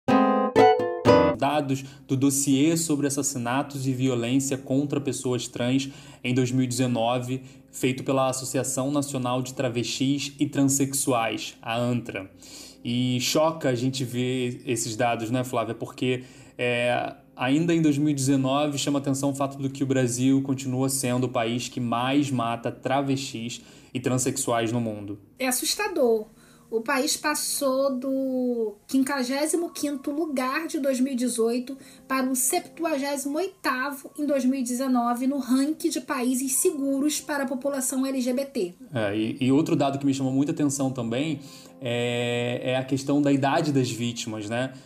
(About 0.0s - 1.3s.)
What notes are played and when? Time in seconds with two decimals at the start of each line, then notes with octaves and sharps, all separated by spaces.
0.08 G#3 A3 B3 C4
0.56 A4 B4 E5 F#5
0.79 F4
1.05 F2 D#3 D4 F#4 B4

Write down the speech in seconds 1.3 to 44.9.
dados do dossiê sobre assassinatos e violência contra pessoas trans em 2019, feito pela Associação Nacional de Travestis e Transsexuais, a ANTRA. E choca a gente ver esses dados, né, Flávia? Porque é, ainda em 2019 chama atenção o fato do que o Brasil continua sendo o país que mais mata travestis e transexuais no mundo. É assustador o país passou do 55º lugar de 2018 para o 78º em 2019 no ranking de países seguros para a população LGBT. É, e, e, outro dado que me chamou muita atenção também é, é a questão da idade das vítimas, né?